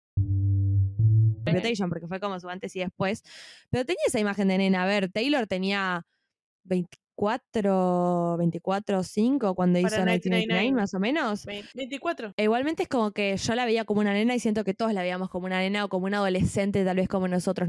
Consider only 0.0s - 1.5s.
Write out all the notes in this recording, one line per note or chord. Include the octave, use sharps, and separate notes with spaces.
G2
A2